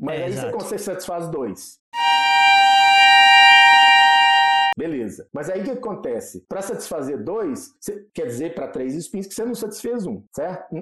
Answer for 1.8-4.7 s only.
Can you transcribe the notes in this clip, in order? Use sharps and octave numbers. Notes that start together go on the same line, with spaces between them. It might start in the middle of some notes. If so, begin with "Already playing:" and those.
G5 A#5